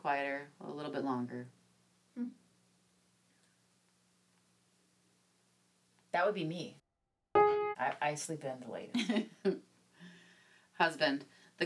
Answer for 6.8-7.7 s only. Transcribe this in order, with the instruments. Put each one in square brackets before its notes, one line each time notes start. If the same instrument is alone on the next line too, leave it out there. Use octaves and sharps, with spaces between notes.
[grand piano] G#4